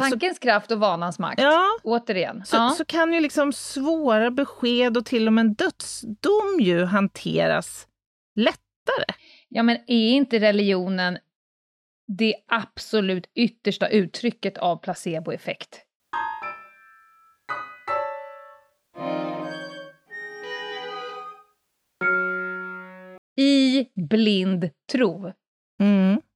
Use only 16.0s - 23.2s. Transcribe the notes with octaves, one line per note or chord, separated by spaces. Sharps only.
A5 A#5 C6 D#6 G6 G#6
E6 A6 D7
D#6 F#6 B6
C#5 D5 A5 E6 B6
D#3 F3 C4 D#4 F4 D5
C#5 G6
G#4 G5 A#6
B4
D#6
F#3 F6 C#7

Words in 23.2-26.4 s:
i blind tro. Mm.